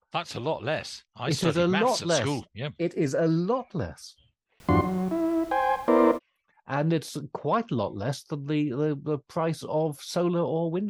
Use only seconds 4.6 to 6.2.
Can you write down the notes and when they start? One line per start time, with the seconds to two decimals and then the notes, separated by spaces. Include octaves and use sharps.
4.69 E2 G2 F3 D4 F#4 C6
4.84 F#3
5.11 E4
5.51 C5 G5 G#5
5.88 B3 E4 A#4 C5 D5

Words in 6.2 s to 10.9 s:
And it's quite a lot less than the, the, the price of solar or wind